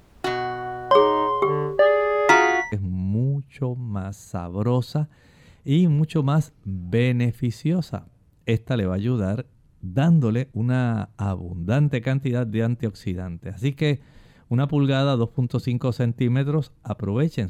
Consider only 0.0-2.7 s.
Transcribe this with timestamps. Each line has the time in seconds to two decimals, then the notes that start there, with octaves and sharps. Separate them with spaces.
0.24 B2 F#4
0.91 D#4 G#4 C#5 C6
1.42 D3 G4
1.79 G#4 D5
2.29 F4 F#4 A#5 B6